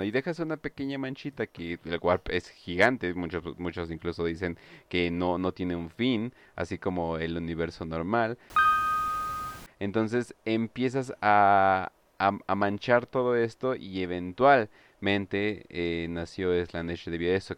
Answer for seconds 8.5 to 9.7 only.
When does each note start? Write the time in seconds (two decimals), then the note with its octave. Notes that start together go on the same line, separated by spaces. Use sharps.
8.56 D#6 G6